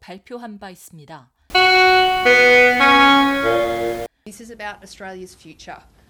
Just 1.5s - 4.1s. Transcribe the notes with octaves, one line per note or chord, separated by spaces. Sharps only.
F#4
B3
C#4
A#2